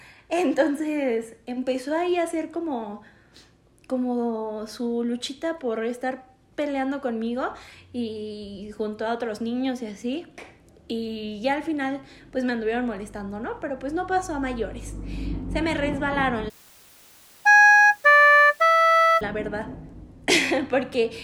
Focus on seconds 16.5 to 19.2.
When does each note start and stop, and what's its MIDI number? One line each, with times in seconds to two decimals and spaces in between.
17.46 17.90 80
18.05 18.49 74
18.61 19.17 76